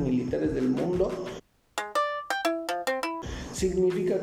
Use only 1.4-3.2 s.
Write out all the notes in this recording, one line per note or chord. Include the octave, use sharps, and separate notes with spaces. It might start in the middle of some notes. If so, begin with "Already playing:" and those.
G#3
D5
G5
E4
F3
C4
E4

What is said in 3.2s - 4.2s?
significa